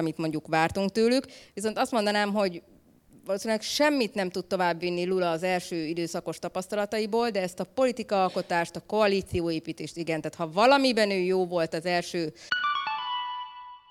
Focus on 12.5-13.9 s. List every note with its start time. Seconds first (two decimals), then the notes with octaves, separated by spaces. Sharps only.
12.52 F#6
12.64 D6
12.75 C#6
12.87 A5
12.98 B5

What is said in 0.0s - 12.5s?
amit mondjuk vártunk tőlük, viszont azt mondanám, hogy valószínűleg semmit nem tud továbbvinni Lula az első időszakos tapasztalataiból, de ezt a politikaalkotást, a koalícióépítést, igen, tehát ha valamiben ő jó volt az első